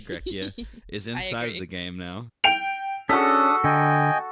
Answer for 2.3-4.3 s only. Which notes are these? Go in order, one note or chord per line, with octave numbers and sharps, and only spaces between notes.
G5 D7 F7
C#4 D4 F#4 A4 D#6 B6
D3 D#5 G5 G#5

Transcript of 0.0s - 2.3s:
Grekia is inside of the game now.